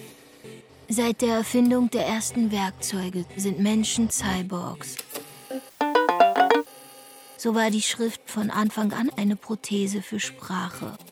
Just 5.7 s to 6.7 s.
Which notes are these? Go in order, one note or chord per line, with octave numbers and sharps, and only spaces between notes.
D4
D#4 B4
F3
G3 F5
C#3 F#3 F#5
D4 A#4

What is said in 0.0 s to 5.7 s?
Seit der Erfindung der ersten Werkzeuge sind Menschen Cyborgs.